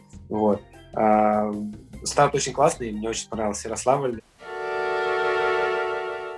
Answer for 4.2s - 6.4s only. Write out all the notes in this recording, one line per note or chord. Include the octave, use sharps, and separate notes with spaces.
F#4 A4 A#4 D5 E5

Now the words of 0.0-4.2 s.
Вот. А, старт очень классный, мне очень понравился Ярославль.